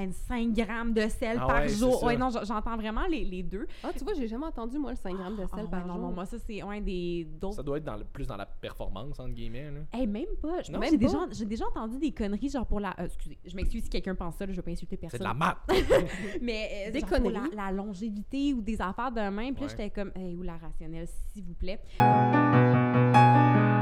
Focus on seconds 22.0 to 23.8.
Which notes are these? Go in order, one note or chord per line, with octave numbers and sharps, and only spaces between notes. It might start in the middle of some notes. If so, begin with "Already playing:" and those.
Already playing: B2 G#3 F#5 G#5
B2
D4
B2
B2
B2
B2 G#5
D4
G#3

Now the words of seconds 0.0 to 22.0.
à 5 grammes de sel Ah par ouais, jour. Ouais, non, j'entends vraiment les, les deux. Ah, tu vois, j'ai jamais entendu, moi, le 5 grammes de sel Ah, par non, jour. non, moi, ça, c'est un des d'autres. Ça doit être dans le- plus dans la performance, entre guillemets, là. Hey, même pas. Je Non? pense Même que j'ai pas? déjà, j'ai déjà entendu des conneries, genre pour la. euh, excusez, je m'excuse si quelqu'un pense ça, là, je vais pas insulter personne. C'est de la maths! Mais euh, Des genre pour conneries. La, la longévité ou des affaires de même. Puis là, j'étais comme, hey, ou la rationnelle, s'il vous plaît.